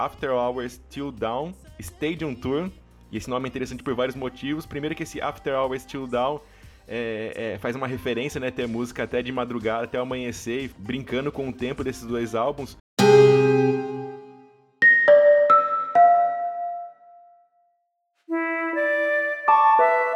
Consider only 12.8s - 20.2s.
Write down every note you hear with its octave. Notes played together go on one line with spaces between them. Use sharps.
C3 G4 G#4
A#6
D5
E6
F5
E4
D5
A5 C#6 D6
B4 E5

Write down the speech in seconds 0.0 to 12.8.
After Hours Till Down Stadium Tour. E esse nome é interessante por vários motivos. Primeiro que esse After Hours Till Down é, é, faz uma referência, né? Ter música até de madrugada, até amanhecer, brincando com o tempo desses dois álbuns.